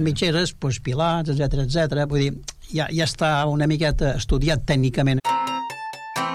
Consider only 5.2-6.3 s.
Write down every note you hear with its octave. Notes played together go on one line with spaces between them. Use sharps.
E3 A3 C4 A#5
A#5
A5
A5
E3 A3 C4 G5